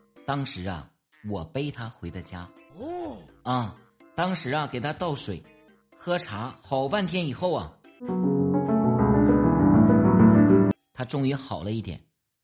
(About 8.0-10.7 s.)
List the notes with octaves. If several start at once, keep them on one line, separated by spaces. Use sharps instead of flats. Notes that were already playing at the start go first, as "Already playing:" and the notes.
Already playing: B3
F#3
C#3
F#2
C#4
A3
B2
C#2
D4
B3
E3
G2
A2
B3
F#3
A2
D4
G3